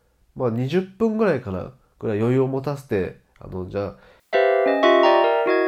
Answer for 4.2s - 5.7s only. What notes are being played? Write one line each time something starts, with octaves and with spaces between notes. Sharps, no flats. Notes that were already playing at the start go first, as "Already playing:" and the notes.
G4 B4 C5 E5 F5
C#4 D#5
F4 G4 D#5 E5 C#6
D5 E5 G5 A#5
A#4
E4 F#4 D#5 G#6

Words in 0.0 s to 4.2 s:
まあ、20分ぐらいかな、ぐらい余裕を持たせて、あの、じゃあ、